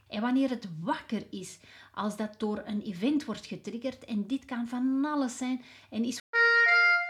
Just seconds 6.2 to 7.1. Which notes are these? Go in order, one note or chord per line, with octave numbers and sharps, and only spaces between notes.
A#4
F5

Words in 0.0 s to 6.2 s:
En wanneer het wakker is, als dat door een event wordt getriggerd, en dit kan van alles zijn en is